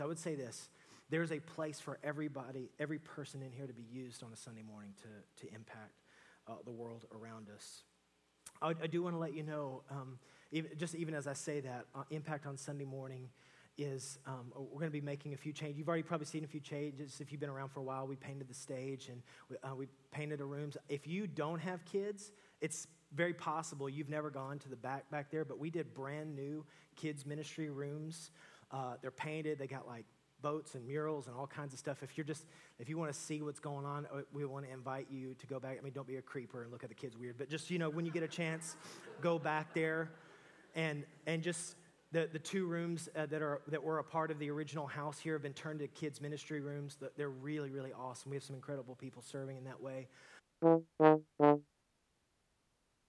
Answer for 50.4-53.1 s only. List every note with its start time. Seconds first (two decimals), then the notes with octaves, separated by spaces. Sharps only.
50.63 E3
51.01 D#3
51.40 D3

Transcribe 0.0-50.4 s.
I would say this. There's a place for everybody, every person in here to be used on a Sunday morning to, to impact uh, the world around us. I, I do want to let you know, um, even, just even as I say that, uh, impact on Sunday morning is um, we're going to be making a few changes. You've already probably seen a few changes. If you've been around for a while, we painted the stage and we, uh, we painted the rooms. If you don't have kids, it's very possible you've never gone to the back back there, but we did brand new kids ministry rooms. Uh, they're painted. They got like boats and murals and all kinds of stuff. If you're just if you want to see what's going on, uh, we want to invite you to go back. I mean, don't be a creeper and look at the kids weird, but just you know when you get a chance, go back there and and just the, the two rooms uh, that, are, that were a part of the original house here have been turned to kids' ministry rooms. They're really, really awesome. We have some incredible people serving in that way.